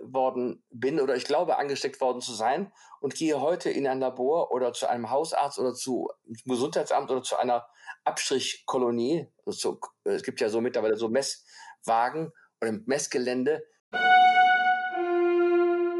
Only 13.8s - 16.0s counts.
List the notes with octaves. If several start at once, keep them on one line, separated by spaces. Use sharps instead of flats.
F#5
F4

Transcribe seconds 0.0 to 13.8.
worden bin oder ich glaube angesteckt worden zu sein und gehe heute in ein Labor oder zu einem Hausarzt oder zu Gesundheitsamt oder zu einer Abstrichkolonie, also äh, es gibt ja so mittlerweile so Messwagen oder Messgelände,